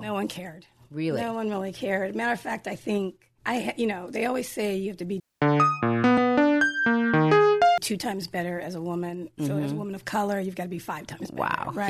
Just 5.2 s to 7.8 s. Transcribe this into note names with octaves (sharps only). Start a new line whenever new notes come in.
D3
D#6
A#2
B3
B3
D4
G6
A#3
D#3
G#4
F5